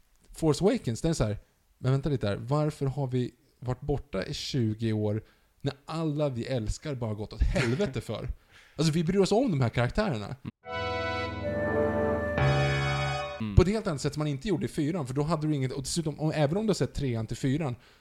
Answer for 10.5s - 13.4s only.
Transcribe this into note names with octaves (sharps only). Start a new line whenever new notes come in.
E2 G#2 B4 E5 F#5
D3 G3 A3 D5
C#2 F#5 C#6 D#6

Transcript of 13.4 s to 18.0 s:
På ett helt annat sätt som man inte gjorde i fyran, för då hade du inget, och dessutom, om, även om du har sett trean till fyran,